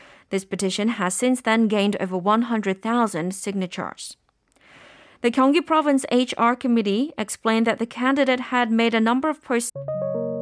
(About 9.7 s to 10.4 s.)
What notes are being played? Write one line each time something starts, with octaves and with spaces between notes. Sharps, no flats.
C#3 C#5
D#5
F#3
C#5
A#3 A#4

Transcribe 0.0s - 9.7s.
This petition has since then gained over 100,000 signatures. The Gyeonggi Province HR Committee explained that the candidate had made a number of posts